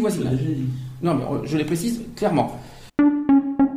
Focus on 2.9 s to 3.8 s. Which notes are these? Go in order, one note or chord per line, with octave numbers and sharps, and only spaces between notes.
D4
C#4
C#4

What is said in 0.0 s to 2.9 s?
voisinage. Non, mais euh, je les précise clairement.